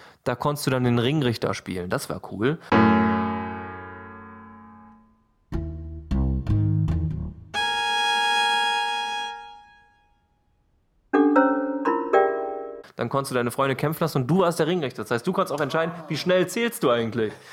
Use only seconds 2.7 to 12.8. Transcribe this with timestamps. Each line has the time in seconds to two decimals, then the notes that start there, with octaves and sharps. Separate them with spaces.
2.72 F#2 A2
5.52 D#2 E4
6.11 C2
6.47 G#2 D#3
6.88 E2 D#3
7.10 D1
7.54 A#4 G#5
11.13 C#4 D4 G4 A4 F#5 D6
11.36 C#4 C5 C#5 A#5 E6
11.85 E4 F4 A#4 B5 C6
12.13 G4 G#4 A#4 D5 E5 G5